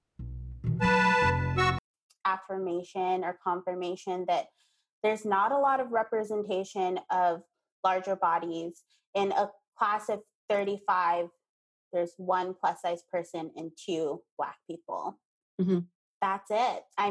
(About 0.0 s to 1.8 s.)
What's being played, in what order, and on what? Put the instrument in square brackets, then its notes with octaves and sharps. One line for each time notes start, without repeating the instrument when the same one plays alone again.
[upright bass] B1
B2 D#3
[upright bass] F#3 A3 [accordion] B4 A5
[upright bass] F1
[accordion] F#4 C#6 E6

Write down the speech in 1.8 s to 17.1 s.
affirmation or confirmation that there's not a lot of representation of larger bodies in a class of 35 there's one plus size person and two black people mm-hmm. that's it i